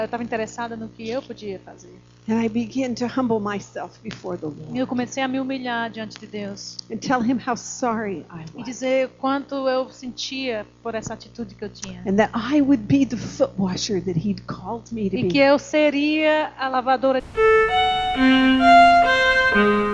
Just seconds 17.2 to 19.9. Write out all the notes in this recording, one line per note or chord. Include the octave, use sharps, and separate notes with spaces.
A4
F#5
C4
F5
C5
G#3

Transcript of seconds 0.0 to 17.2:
estava interessada no que eu podia fazer. And I began to humble myself before the E Lord eu comecei a me humilhar diante de Deus and tell him how sorry I e was. dizer o quanto eu sentia por essa atitude que eu tinha. And that I would be the foot washer that he'd called me to E que be. eu seria a lavadora